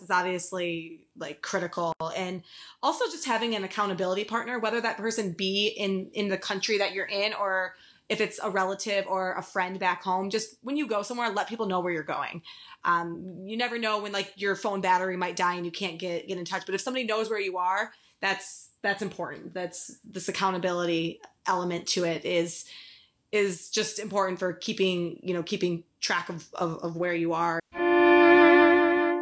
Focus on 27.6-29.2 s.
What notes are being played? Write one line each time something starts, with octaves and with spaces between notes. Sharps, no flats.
D4 F4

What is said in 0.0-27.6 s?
is obviously like critical and also just having an accountability partner, whether that person be in in the country that you're in or if it's a relative or a friend back home, just when you go somewhere, let people know where you're going. Um, you never know when like your phone battery might die and you can't get get in touch. But if somebody knows where you are, that's that's important. That's this accountability element to it is is just important for keeping you know keeping track of, of, of where you are